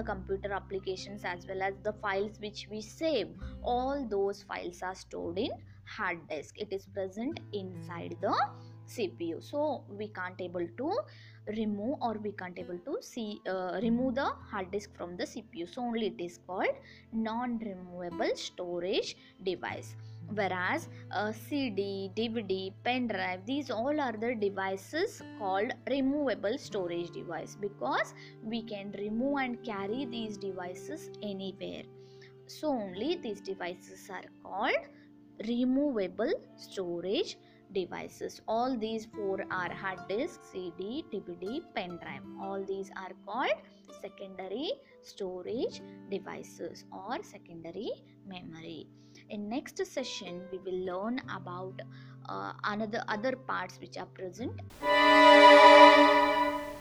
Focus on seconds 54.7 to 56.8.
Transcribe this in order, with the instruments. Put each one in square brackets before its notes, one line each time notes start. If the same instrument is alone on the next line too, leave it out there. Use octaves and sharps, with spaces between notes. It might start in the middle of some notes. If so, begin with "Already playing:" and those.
[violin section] D4 G#4 D5 D#5 B5